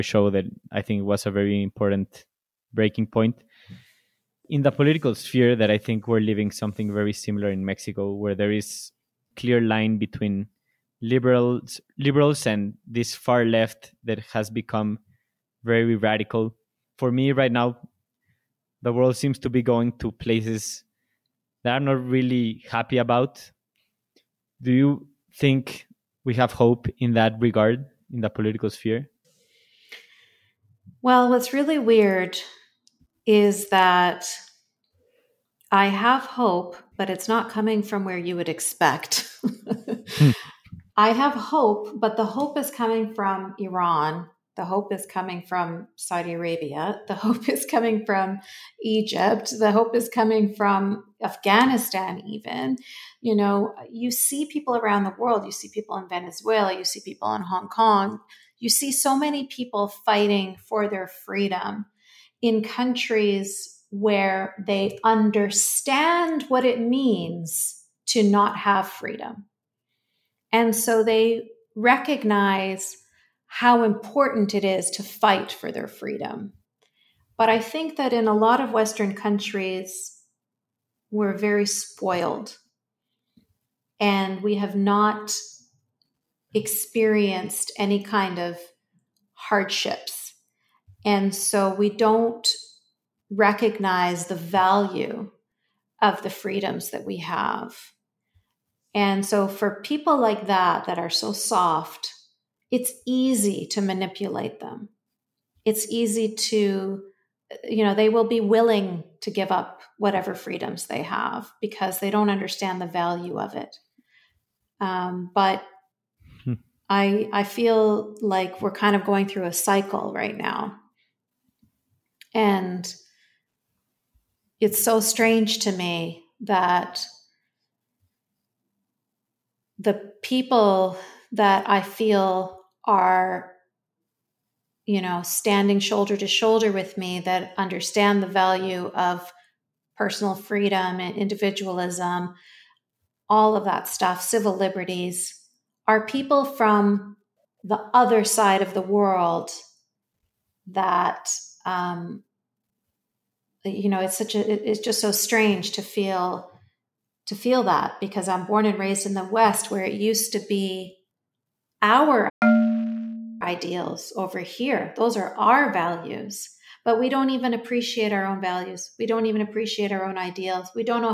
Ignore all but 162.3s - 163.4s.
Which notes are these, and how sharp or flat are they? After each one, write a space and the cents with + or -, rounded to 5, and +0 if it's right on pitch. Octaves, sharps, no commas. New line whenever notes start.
A3 +45 D#5 -35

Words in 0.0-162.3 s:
show that I think was a very important breaking point. In the political sphere, that I think we're living something very similar in Mexico, where there is clear line between liberals, liberals, and this far left that has become very radical. For me, right now, the world seems to be going to places that I'm not really happy about. Do you think we have hope in that regard in the political sphere? Well, what's really weird is that I have hope, but it's not coming from where you would expect. hmm. I have hope, but the hope is coming from Iran. The hope is coming from Saudi Arabia. The hope is coming from Egypt. The hope is coming from Afghanistan, even. You know, you see people around the world. You see people in Venezuela. You see people in Hong Kong. You see so many people fighting for their freedom in countries where they understand what it means to not have freedom. And so they recognize how important it is to fight for their freedom. But I think that in a lot of Western countries, we're very spoiled and we have not experienced any kind of hardships. And so we don't recognize the value of the freedoms that we have. And so for people like that, that are so soft, it's easy to manipulate them. It's easy to, you know, they will be willing to give up whatever freedoms they have because they don't understand the value of it. Um, but hmm. I I feel like we're kind of going through a cycle right now, and it's so strange to me that the people that I feel are, you know, standing shoulder to shoulder with me that understand the value of personal freedom and individualism, all of that stuff, civil liberties, are people from the other side of the world that um, you know it's such a it's just so strange to feel to feel that because i'm born and raised in the west where it used to be our